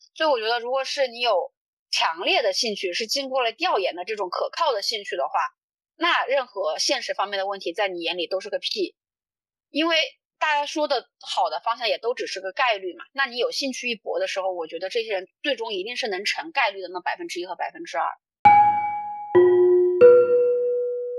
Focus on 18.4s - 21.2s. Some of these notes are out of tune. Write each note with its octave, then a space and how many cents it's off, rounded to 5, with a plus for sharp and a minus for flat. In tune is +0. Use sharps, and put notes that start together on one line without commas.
G#5 +0
F4 +45
B4 -15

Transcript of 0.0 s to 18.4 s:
所以我觉得，如果是你有强烈的兴趣，是经过了调研的这种可靠的兴趣的话，那任何现实方面的问题在你眼里都是个屁，因为大家说的好的方向也都只是个概率嘛。那你有兴趣一搏的时候，我觉得这些人最终一定是能成概率的那百分之一和百分之二，